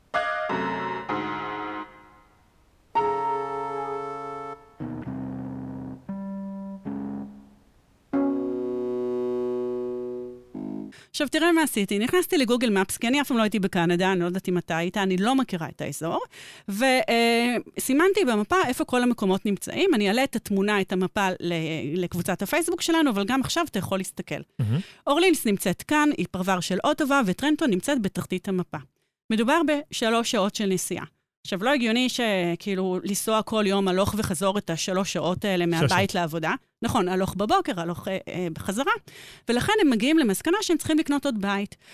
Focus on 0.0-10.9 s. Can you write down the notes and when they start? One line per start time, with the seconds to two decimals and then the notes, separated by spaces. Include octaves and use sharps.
0.14 D#5 F5 D6 F#6 G#6
0.49 F#2 C3 A3
1.09 D2 G#2
2.95 C#3 G#4 A4 A#5
4.80 E1 D#2 B2 D#3
5.05 E2 C3 G3 C4
6.09 G3
6.85 F#1 G#3 C#4
8.13 B2 C#4
10.54 G#1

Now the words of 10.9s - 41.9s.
עכשיו, תראה מה עשיתי. נכנסתי לגוגל מפס, כי אני אף פעם לא הייתי בקנדה, אני לא יודעת אם אתה היית, אני לא מכירה את האזור, וסימנתי במפה איפה כל המקומות נמצאים. אני אעלה את התמונה, את המפה לקבוצת הפייסבוק שלנו, אבל גם עכשיו אתה יכול להסתכל. מהמם. אורלינס נמצאת כאן, היא פרבר של אוטובה, וטרנטון נמצאת בתחתית המפה. מדובר בשלוש שעות של נסיעה. עכשיו, לא הגיוני שכאילו לנסוע כל יום הלוך וחזור את השלוש שעות האלה מהבית לעבודה. נכון, הלוך בבוקר, הלוך אה, אה, בחזרה. ולכן הם מגיעים למסקנה שהם צריכים לקנות עוד בית.